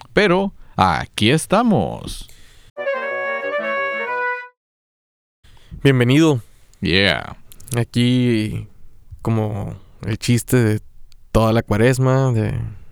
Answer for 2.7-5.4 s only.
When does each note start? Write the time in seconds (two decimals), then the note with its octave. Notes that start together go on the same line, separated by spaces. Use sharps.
2.77 B2 D5
2.85 C#5
2.93 G3 A#3 C5
3.01 C#5
3.10 B2
3.26 G3 A#3
3.42 G2 C#5
3.52 D5
3.58 E3 A3 C#5
3.74 G2
3.90 E3 A3
3.99 A#4
4.06 B2 B4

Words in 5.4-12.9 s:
Bienvenido. Yeah. Aquí como el chiste de toda la cuaresma, de